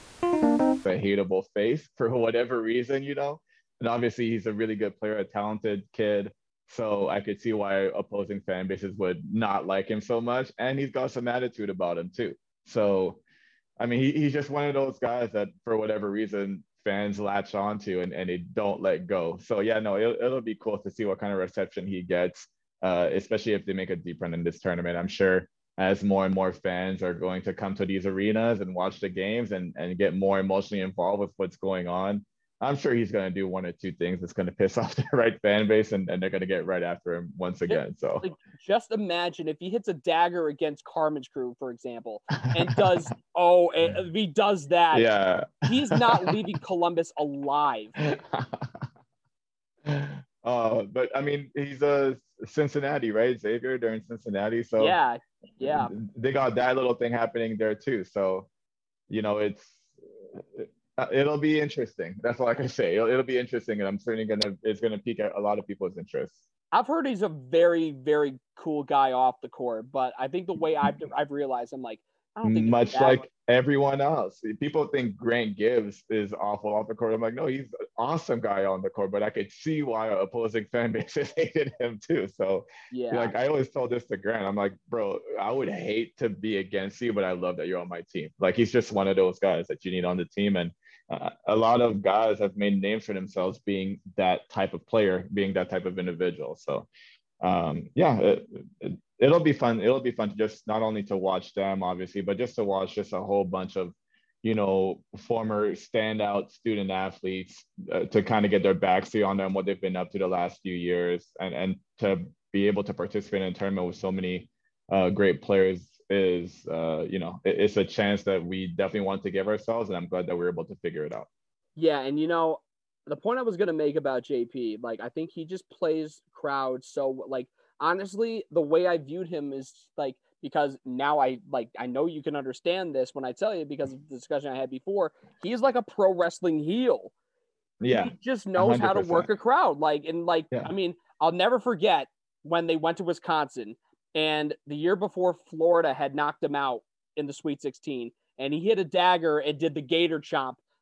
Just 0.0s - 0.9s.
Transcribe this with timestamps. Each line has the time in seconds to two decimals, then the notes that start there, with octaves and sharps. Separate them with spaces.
0.23 F4
0.33 D#4
0.42 A#3 D4
0.59 C4 D#4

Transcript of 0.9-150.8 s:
a hateable face for whatever reason, you know. And obviously, he's a really good player, a talented kid. So I could see why opposing fan bases would not like him so much, and he's got some attitude about him too. So, I mean, he, he's just one of those guys that, for whatever reason, fans latch onto and, and they don't let go. So yeah, no, it'll, it'll be cool to see what kind of reception he gets, uh, especially if they make a deep run in this tournament. I'm sure as more and more fans are going to come to these arenas and watch the games and, and get more emotionally involved with what's going on. I'm sure he's going to do one or two things that's going to piss off the right fan base, and, and they're going to get right after him once again. So, like, just imagine if he hits a dagger against Carmen's crew, for example, and does oh, if he does that, yeah, he's not leaving Columbus alive. uh, but I mean, he's a Cincinnati, right? Xavier, they're in Cincinnati, so yeah, yeah, they got that little thing happening there too. So, you know, it's uh, it'll be interesting. That's all I can say. It'll, it'll be interesting, and I'm certainly gonna it's gonna pique a lot of people's interest. I've heard he's a very very cool guy off the court, but I think the way I've I've realized I'm like much like everyone else. People think Grant Gibbs is awful off the court. I'm like, no, he's an awesome guy on the court, but I could see why opposing fan bases hated him too. So yeah, like I always told this to Grant. I'm like, bro, I would hate to be against you, but I love that you're on my team. Like he's just one of those guys that you need on the team. And uh, a lot of guys have made names for themselves being that type of player, being that type of individual. So, um, yeah, it, it, it'll be fun. It'll be fun to just not only to watch them, obviously, but just to watch just a whole bunch of, you know, former standout student athletes uh, to kind of get their backseat on them, what they've been up to the last few years, and and to be able to participate in a tournament with so many uh, great players is uh, you know it, it's a chance that we definitely want to give ourselves, and I'm glad that we are able to figure it out. Yeah, and you know the point I was gonna make about JP, like I think he just plays crowd so like honestly the way I viewed him is like because now I like I know you can understand this when I tell you because of the discussion I had before. He's like a pro wrestling heel. Yeah. He just knows 100%. how to work a crowd. Like and like yeah. I mean, I'll never forget when they went to Wisconsin and the year before, Florida had knocked him out in the Sweet 16, and he hit a dagger and did the Gator chomp,